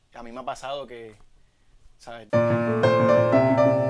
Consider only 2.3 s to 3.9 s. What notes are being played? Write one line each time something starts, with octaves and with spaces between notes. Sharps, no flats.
A#2 D5
A#2
A3
A#2 C5
A#2
D5
A#2
C3 E5
C3
D5
C3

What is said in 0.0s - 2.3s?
A mí me ha pasado que, ¿sabes?